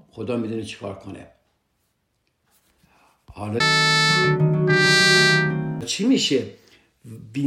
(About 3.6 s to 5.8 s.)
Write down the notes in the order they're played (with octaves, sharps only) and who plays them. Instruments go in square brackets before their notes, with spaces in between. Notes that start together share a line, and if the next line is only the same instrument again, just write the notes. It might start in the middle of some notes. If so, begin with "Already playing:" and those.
Already playing: [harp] D#3 F#3 A3 C4 [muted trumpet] A4
[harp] F#3
D3
D#3
F#3
[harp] D3 [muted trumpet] G4
[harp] D#3
F#3
A3
A#3
C4